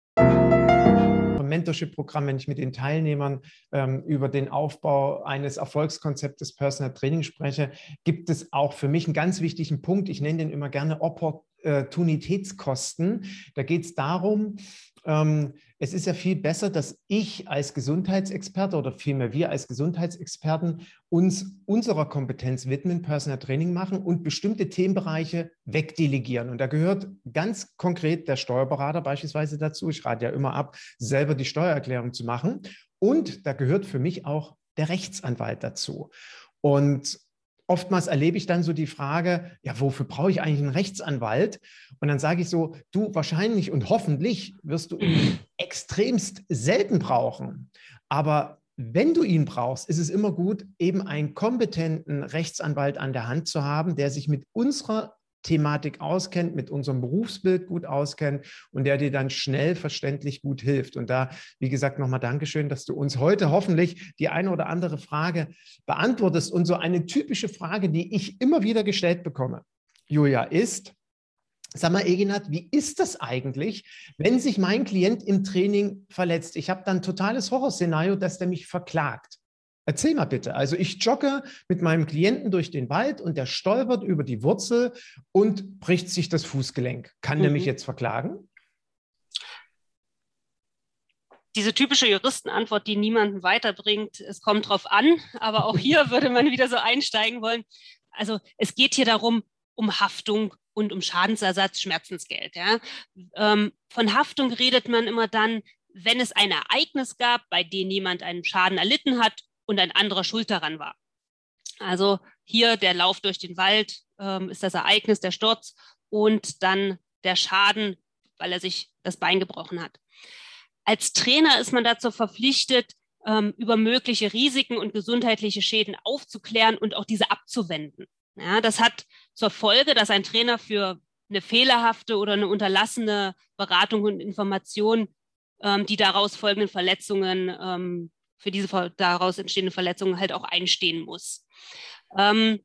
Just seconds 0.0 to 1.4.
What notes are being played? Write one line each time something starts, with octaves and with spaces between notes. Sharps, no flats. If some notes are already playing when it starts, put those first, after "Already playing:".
C2 C3 F3 A#3 E5
E5
F5
G2 E3 G3 A#3 F5